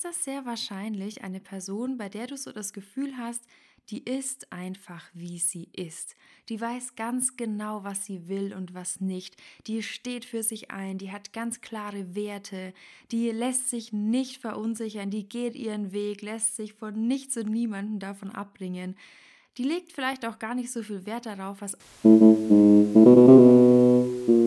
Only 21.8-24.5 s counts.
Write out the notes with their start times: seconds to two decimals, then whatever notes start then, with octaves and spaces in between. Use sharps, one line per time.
22.05 A2
22.20 A2
22.50 G#2
22.95 A2
23.06 B2
23.16 B2
23.27 C3
23.39 B2
24.28 A#2